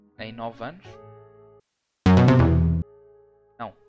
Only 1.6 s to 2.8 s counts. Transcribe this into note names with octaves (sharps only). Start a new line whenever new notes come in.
F#2
B2
C3
E2